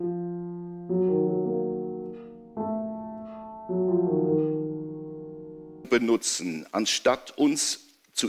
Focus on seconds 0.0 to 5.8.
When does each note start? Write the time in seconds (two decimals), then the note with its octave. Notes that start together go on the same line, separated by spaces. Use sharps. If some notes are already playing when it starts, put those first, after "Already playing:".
Already playing: F3
0.89 F#3
1.08 D#3
1.27 F#3
1.45 A#3
2.57 A3
3.69 F#3
3.88 F3
4.06 D#3
4.25 D#3